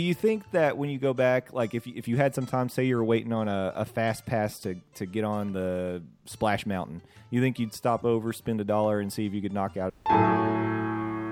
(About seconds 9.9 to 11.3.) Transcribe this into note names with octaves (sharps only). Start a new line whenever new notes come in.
A5
A2 F#3 A3 G#5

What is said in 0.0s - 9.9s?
you think that when you go back, like if you, if you had some time, say you were waiting on a, a fast pass to, to get on the Splash Mountain, you think you'd stop over, spend a dollar, and see if you could knock out